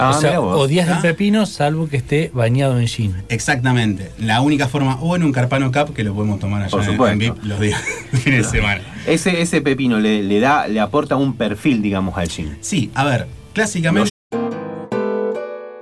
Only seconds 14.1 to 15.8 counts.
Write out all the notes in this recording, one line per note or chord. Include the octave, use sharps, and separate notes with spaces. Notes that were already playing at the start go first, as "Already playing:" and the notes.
A2 D#3 A#3 C4
F2 G#2 D#3 E3
G#3 A3 B3 G4 A4
F#4 G#4 D5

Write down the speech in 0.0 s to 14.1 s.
Ah, o sea, odias el ¿Ah? pepino salvo que esté bañado en gin. Exactamente. La única forma, o en un Carpano Cup, que lo podemos tomar allá Por en- en, supuesto. VIP los días fines de semana. Ese, ese pepino le, le da, le aporta un perfil, digamos, al gin. Sí, a ver, Lo clásicamente.